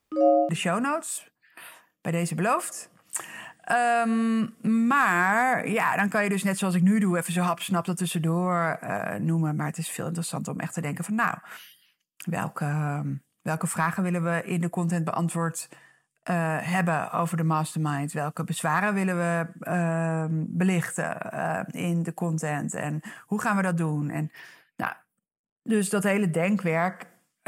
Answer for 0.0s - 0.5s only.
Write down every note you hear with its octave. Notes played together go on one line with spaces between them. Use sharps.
D#4 C#5 F5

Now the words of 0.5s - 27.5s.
de show notes. Bij deze beloofd. Um, maar ja, dan kan je dus net zoals ik nu doe, even zo hapsnap dat tussendoor uh, noemen. Maar het is veel interessanter om echt te denken van nou, welke Welke vragen willen we in de content beantwoord uh, hebben over de mastermind? Welke bezwaren willen we uh, belichten uh, in de content? En hoe gaan we dat doen? En nou, dus dat hele denkwerk,